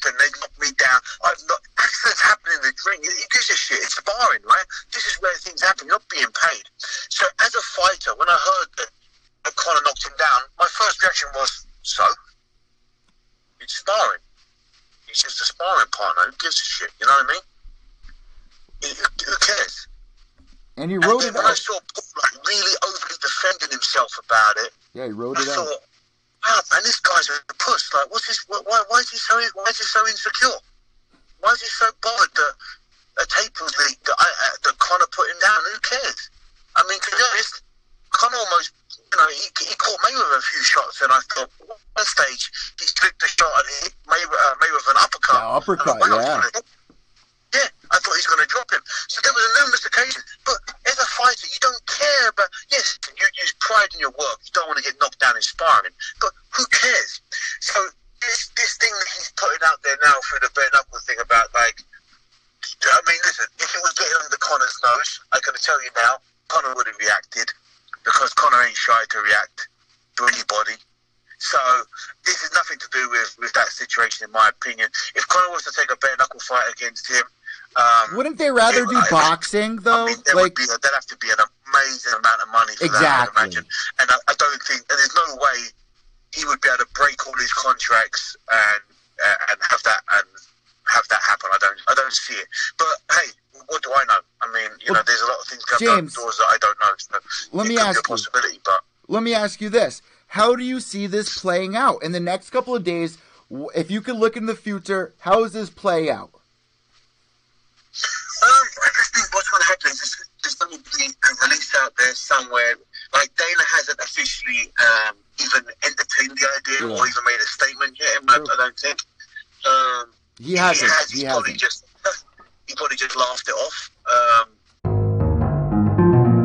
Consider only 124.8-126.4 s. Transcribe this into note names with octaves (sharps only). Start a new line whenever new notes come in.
G#1
D#2
G1
G#2
G1
F3
B2
A#2